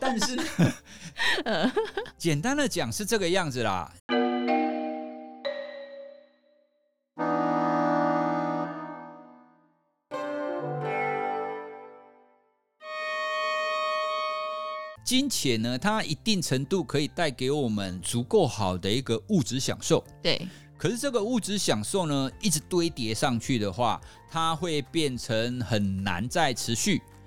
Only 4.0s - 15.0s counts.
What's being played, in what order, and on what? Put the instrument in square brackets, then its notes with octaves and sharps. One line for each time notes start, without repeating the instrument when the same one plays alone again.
[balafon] B3 F4 A#4 D5 F#5
D#4 D#5 F5 G5
C#5 D5
[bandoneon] E3 B3 D4 D#4
[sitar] C3 C5 [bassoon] D4
[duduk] F4
[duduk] D3 [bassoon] B3
[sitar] G2 G3 [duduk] A4
[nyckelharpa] D#5 C#6